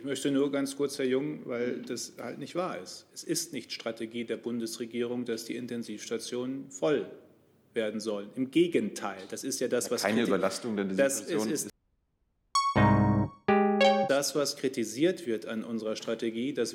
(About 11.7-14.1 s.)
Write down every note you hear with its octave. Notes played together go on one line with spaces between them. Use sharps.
C#6
C2 G#2 D#4
G#3 G4
C#5 G5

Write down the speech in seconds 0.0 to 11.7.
möchte nur ganz kurz, Herr Jung, weil das halt nicht wahr ist. Es ist nicht Strategie der Bundesregierung, dass die Intensivstationen voll werden sollen. Im Gegenteil, das ist ja das, was keine Überlastung der das ist, ist, ist